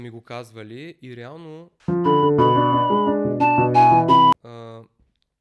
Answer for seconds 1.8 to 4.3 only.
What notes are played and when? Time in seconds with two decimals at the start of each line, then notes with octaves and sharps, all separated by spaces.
1.88 F3
2.05 D3 B5
2.22 D3
2.38 B2 B5
2.56 D4
2.72 D4
2.90 G#3
3.07 D4
3.24 B2
3.40 D4 A5
3.58 B2
3.75 E4 G#5
3.91 E3
4.08 C3 B5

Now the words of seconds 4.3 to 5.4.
а,